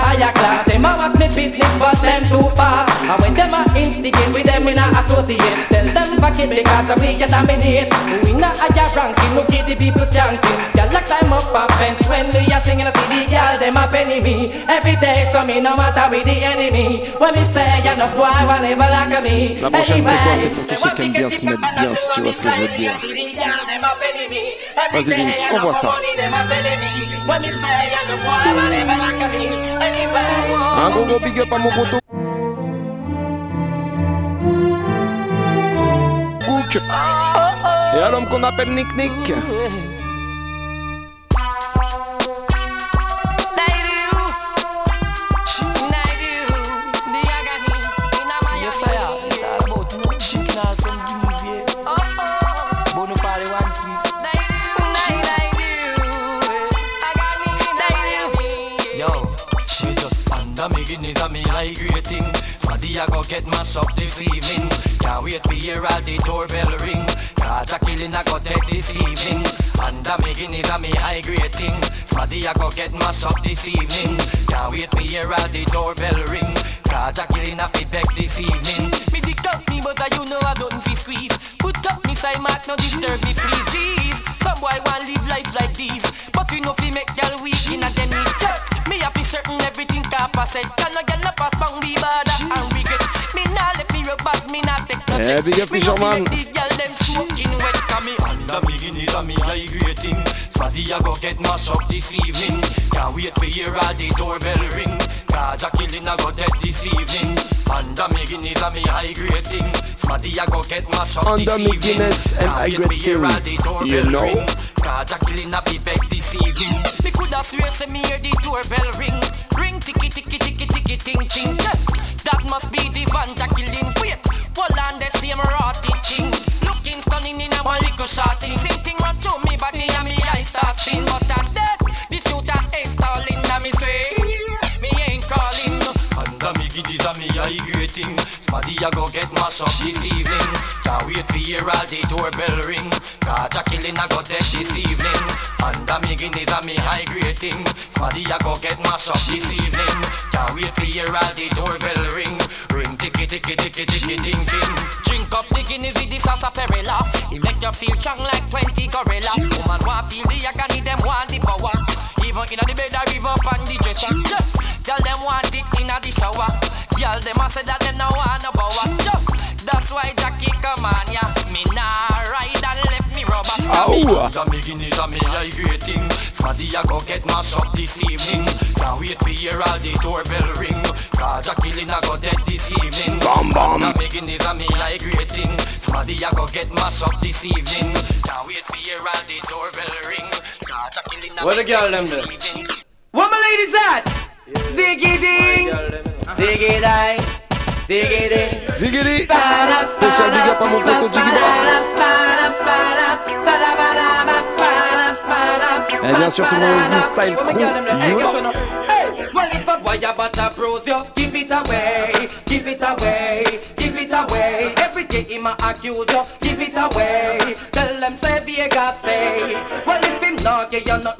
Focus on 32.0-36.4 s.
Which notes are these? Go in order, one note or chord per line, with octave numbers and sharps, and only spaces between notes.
G2 E3 A#3
A2 E3 C4
F2 E3 D4
F2 C3 E3 D4
F2 E3
G2 E3 F4
A2 E3 G4
A2 E3 G4
E2 D3 E4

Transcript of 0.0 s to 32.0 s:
higher class? Them a watch me business but them too fast. And when them a instigate with them we not associate. Tell them fuck it because we get dominate Who in the higher ranking Look at the people skanking? Y'all like climb up a fence When we are singing see the girl them a penny me. Every day so me no matter with the enemy. When me say boy will never like me? La prochaine, c'est quoi C'est pour tous ceux qui aiment bien se mettre bien, si tu vois ce que je veux dire. Vas-y, Vince, envoie ça. Un gros gros big up à mon poteau